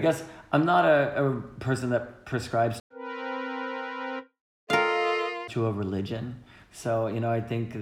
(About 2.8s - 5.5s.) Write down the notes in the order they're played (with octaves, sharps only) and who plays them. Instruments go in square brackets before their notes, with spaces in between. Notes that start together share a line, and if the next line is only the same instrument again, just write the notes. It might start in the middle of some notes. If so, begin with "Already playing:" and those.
[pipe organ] C4 A#4 B4
[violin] F4 [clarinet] A4 [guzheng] A#4 F5 [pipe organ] D#5